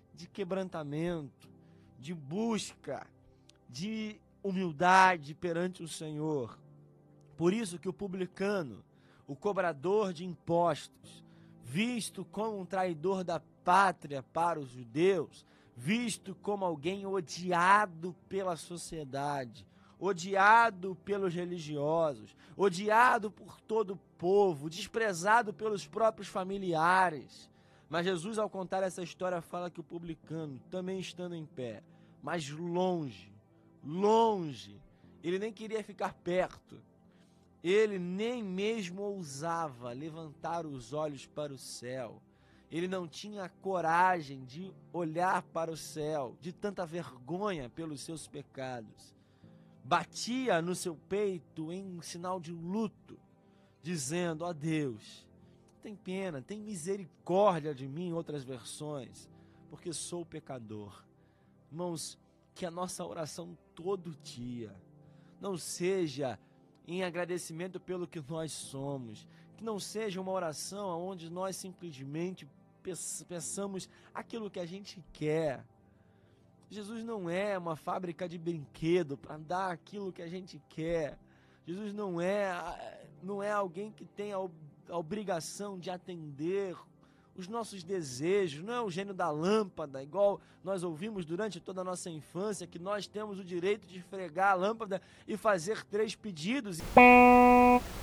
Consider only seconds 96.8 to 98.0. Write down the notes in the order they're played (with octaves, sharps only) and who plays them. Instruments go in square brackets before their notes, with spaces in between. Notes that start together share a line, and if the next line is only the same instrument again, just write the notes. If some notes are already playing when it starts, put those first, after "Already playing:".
[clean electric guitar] B3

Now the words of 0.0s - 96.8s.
de quebrantamento, de busca, de humildade perante o Senhor. Por isso que o publicano, o cobrador de impostos, visto como um traidor da pátria para os judeus, visto como alguém odiado pela sociedade, odiado pelos religiosos, odiado por todo o povo, desprezado pelos próprios familiares. Mas Jesus, ao contar essa história, fala que o publicano, também estando em pé, mas longe, longe, ele nem queria ficar perto, ele nem mesmo ousava levantar os olhos para o céu ele não tinha coragem de olhar para o céu, de tanta vergonha pelos seus pecados. Batia no seu peito em sinal de luto, dizendo: Ó Deus, tem pena, tem misericórdia de mim, outras versões, porque sou pecador. Irmãos, que a nossa oração todo dia não seja em agradecimento pelo que nós somos, que não seja uma oração onde nós simplesmente peçamos aquilo que a gente quer. Jesus não é uma fábrica de brinquedo para dar aquilo que a gente quer. Jesus não é, não é alguém que tem a, obrigação de atender os nossos desejos, não é o gênio da lâmpada, igual nós ouvimos durante toda a nossa infância, que nós temos o direito de fregar a lâmpada e fazer três pedidos